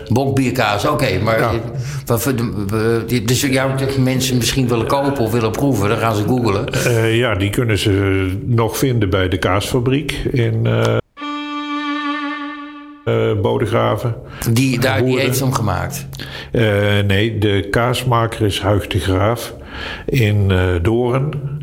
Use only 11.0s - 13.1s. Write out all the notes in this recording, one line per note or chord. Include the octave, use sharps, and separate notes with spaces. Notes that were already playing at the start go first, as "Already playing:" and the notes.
D4